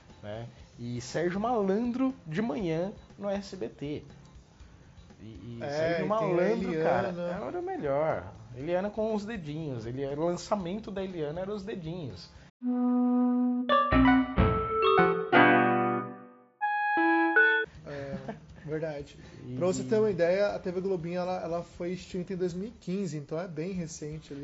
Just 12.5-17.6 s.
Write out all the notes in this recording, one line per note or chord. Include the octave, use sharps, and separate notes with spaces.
B3
C#5 D5 D6
A#1 C4 D#5
F#5 B5
B1 F2 A2 A4
G4 C#6 D#6
F3 F#5
B2 G3 B3 D4 F4 F#4
G#5
E4
A4 F#6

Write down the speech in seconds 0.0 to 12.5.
né? E Sérgio Malandro de manhã no SBT. E, e É, Sérgio e Malandro, cara, Eliana. era o melhor. Eliana com os dedinhos. Ele, o lançamento da Eliana era os dedinhos.